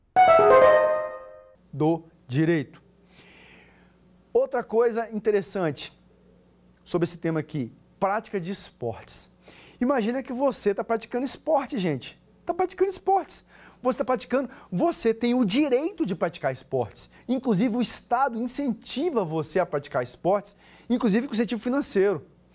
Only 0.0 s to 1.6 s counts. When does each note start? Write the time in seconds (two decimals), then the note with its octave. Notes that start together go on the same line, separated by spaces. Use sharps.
0.16 F#5
0.28 E5
0.39 G#4
0.50 C5
0.62 D#5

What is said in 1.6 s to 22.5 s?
do direito. Outra coisa interessante sobre esse tema aqui, prática de esportes. Imagina que você está praticando esporte, gente. Está praticando esportes. Você está praticando, você tem o direito de praticar esportes. Inclusive, o Estado incentiva você a praticar esportes, inclusive com incentivo financeiro.